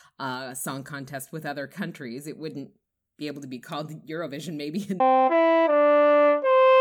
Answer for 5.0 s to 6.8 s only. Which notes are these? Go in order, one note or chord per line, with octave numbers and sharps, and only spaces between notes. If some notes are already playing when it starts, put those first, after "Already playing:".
Already playing: C4
E4
D4
C5